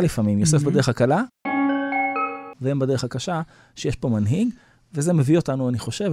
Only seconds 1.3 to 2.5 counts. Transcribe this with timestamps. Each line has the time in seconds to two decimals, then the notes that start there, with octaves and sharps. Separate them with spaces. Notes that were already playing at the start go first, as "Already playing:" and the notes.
1.45 C#4 G5
1.69 C#5
1.92 G5
2.16 A#4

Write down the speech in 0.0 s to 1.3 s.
לפעמים. יוסף Mhm. בדרך הקלה,